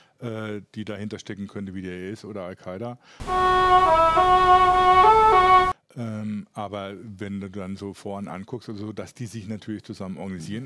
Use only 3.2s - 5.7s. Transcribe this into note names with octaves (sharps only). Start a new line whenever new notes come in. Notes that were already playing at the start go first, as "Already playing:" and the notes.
F#4
E4
F#4
F#4
A4
F#4